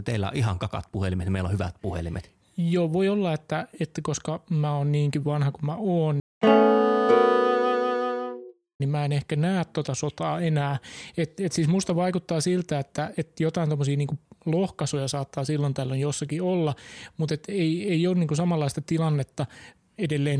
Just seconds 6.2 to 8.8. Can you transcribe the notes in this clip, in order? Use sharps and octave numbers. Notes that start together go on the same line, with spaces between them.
A3 B3 C#4
F#4 A#4 B4